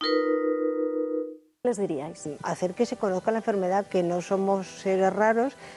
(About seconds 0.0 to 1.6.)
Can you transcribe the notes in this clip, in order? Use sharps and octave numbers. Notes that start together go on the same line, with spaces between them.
D#4 F4 A#4 B4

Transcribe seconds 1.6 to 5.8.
les diríais? Hacer que se conozca la enfermedad, que no somos seres raros,